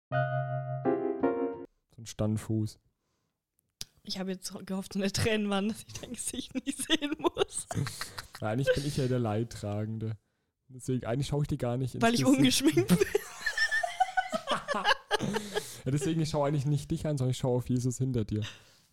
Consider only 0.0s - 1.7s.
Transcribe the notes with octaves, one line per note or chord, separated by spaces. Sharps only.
C3 D#5 F5 F#6
C4 E4 F4 G4 G#4
C4 C#4 F4 A#4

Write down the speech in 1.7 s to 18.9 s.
So ein Standfuß. Ich habe jetzt gehofft, so eine Tränenwand, dass ich dein Gesicht nicht sehen muss. Eigentlich bin ich ja der Leidtragende. Deswegen, eigentlich schaue ich dir gar nicht ins Weil ich Gesicht. ungeschminkt bin. Ja, deswegen, ich schaue eigentlich nicht dich an, sondern ich schaue auf Jesus hinter dir.